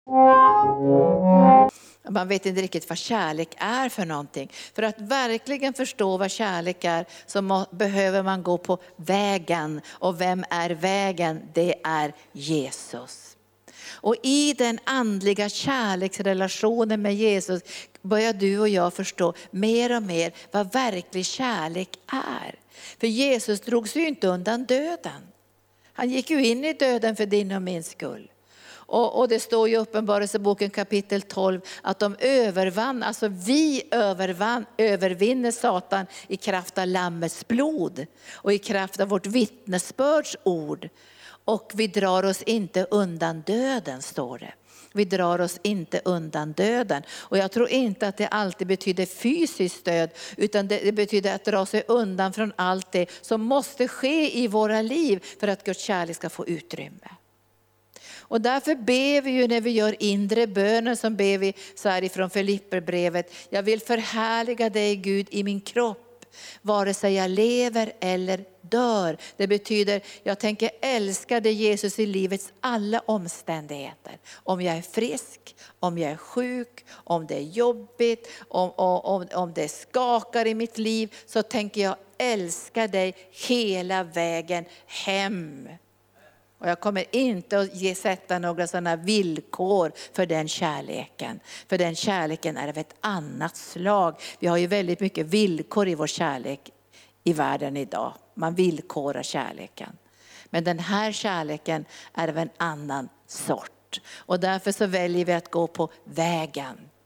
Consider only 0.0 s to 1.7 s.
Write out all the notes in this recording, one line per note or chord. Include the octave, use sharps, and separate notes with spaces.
C4
C5
G#4
C#3
C#3
E3
F#3
F#3
C4
G#3